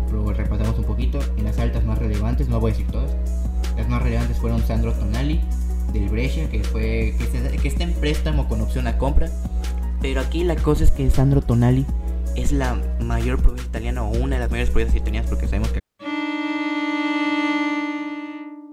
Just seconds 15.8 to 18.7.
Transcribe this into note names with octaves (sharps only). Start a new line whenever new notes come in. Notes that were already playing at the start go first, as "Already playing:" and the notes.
D4 D#4